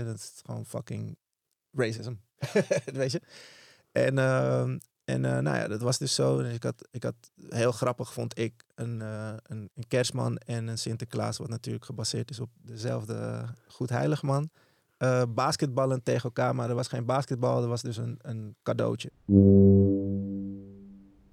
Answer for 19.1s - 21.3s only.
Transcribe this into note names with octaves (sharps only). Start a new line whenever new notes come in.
G2